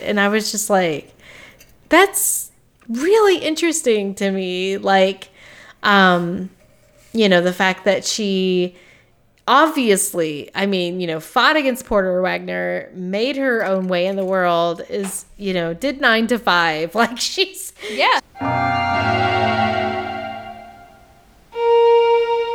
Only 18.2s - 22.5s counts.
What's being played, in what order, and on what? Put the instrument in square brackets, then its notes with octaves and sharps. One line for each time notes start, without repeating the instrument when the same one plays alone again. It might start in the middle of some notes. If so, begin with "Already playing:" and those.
[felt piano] F#2 B2 D6 [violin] F5 [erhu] G5
[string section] A2 F#4 E5
[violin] A#4